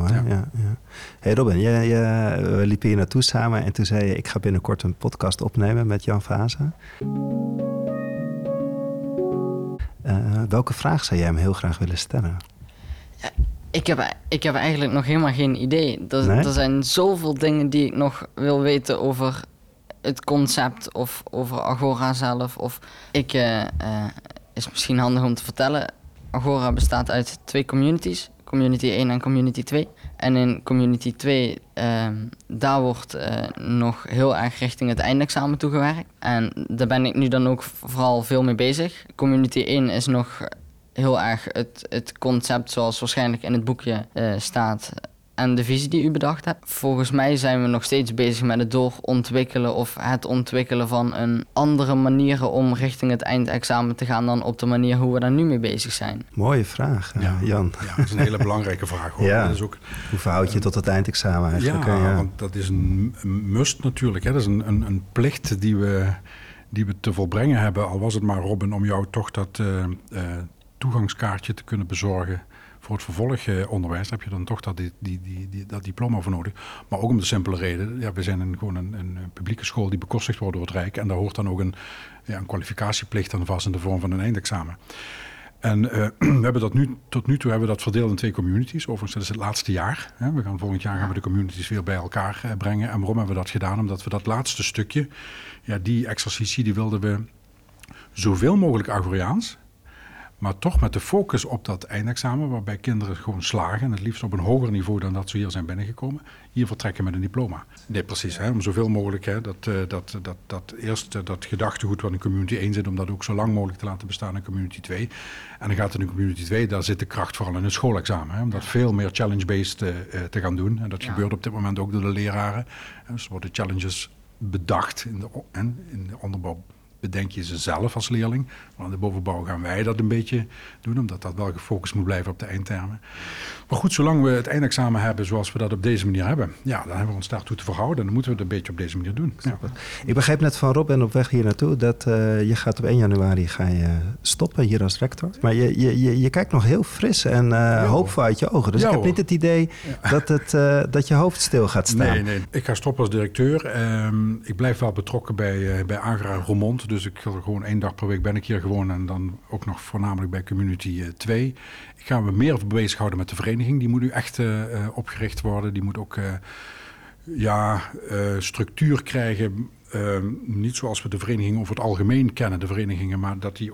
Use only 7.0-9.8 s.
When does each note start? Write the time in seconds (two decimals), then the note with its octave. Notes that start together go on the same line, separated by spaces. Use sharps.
7.01 C#3 G#3 G#4
7.15 C#4
7.30 A#3
7.59 C#5
7.87 D#5
8.16 D#3 A#3
8.45 C#5
8.60 C#4
9.03 C#4
9.18 F#4
9.31 C#3 F#3 A#3 G#4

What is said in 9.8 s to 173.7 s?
Uh, welke vraag zou jij hem heel graag willen stellen? Ja, ik, heb, ik heb eigenlijk nog helemaal geen idee. Er, nee? er zijn zoveel dingen die ik nog wil weten over het concept of over Agora zelf. Of ik, uh, uh, is misschien handig om te vertellen. Agora bestaat uit twee communities. Community 1 en Community 2. En in Community 2, uh, ehm, daar wordt uh, nog heel erg richting het eindexamen toegewerkt. En daar ben ik nu dan ook vooral veel mee bezig. Community 1 is nog heel erg het, het concept zoals waarschijnlijk in het boekje uh, staat en de visie die u bedacht hebt. Volgens mij zijn we nog steeds bezig met het doorontwikkelen of het ontwikkelen van een andere manieren om richting het eindexamen te gaan dan op de manier hoe we daar nu mee bezig zijn. Mooie vraag, ja, Jan. Ja, dat is een hele belangrijke vraag. Hoor. Ja. Dat is ook, hoe verhoud je tot het eindexamen eigenlijk? Ja, ja, want dat is een must natuurlijk. Hè. Dat is een, een, een plicht die we, die we te volbrengen hebben. Al was het maar, Robin, om jou toch dat uh, uh, toegangskaartje te kunnen bezorgen voor het vervolgonderwijs heb je dan toch dat, die, die, die, dat diploma voor nodig. Maar ook om de simpele reden, ja, we zijn een, gewoon een, een, publieke school die bekostigd wordt door het Rijk. En daar hoort dan ook een, ja, een kwalificatieplicht aan vast in de vorm van een eindexamen. En uh, we hebben dat nu, tot nu toe hebben we dat verdeeld in twee communities. Overigens, dat is het laatste jaar. Hè. We gaan volgend jaar gaan we de communities weer bij elkaar uh, brengen. En waarom hebben we dat gedaan? Omdat we dat laatste stukje, ja, die exercitie, die wilden we zoveel mogelijk Agoriaans maar toch met de focus op dat eindexamen, waarbij kinderen gewoon slagen. En het liefst op een hoger niveau dan dat ze hier zijn binnengekomen. Hier vertrekken met een diploma. Nee, precies. Hè, om zoveel mogelijk hè, dat, uh, dat, dat, dat eerst dat gedachtegoed wat in community 1 zit, om dat ook zo lang mogelijk te laten bestaan in community 2. En dan gaat in community 2, daar zit de kracht vooral in het schoolexamen. Hè, om dat veel meer challenge-based uh, te gaan doen. En dat gebeurt op dit moment ook door de leraren. Dus er worden challenges bedacht in de, in de onderbouw bedenk je ze zelf als leerling. Maar aan de bovenbouw gaan wij dat een beetje doen, omdat dat wel gefocust moet blijven op de eindtermen. Maar goed, zolang we het eindexamen hebben zoals we dat op deze manier hebben, ja, dan hebben we ons daartoe te verhouden. En dan moeten we het een beetje op deze manier doen. Ja. Ik begreep net van Rob en op weg hier naartoe dat uh, je gaat op 1 januari ga je stoppen hier als rector. Maar je, je, je, je kijkt nog heel fris en uh, hoopvol uit je ogen. Dus ik heb niet het idee dat, het, uh, dat je hoofd stil gaat staan. Nee, nee. Ik ga stoppen als directeur. Um, ik blijf wel betrokken bij, bij Agra Romont. Dus ik ga er gewoon één dag per week ben ik hier gewoon en dan ook nog voornamelijk bij Community 2. Uh, ik ga me meer bezighouden met de vereniging. Die moet nu echt uh, opgericht worden. Die moet ook ja, structuur krijgen. Ehm, niet zoals we de vereniging over het algemeen kennen, de verenigingen, maar dat die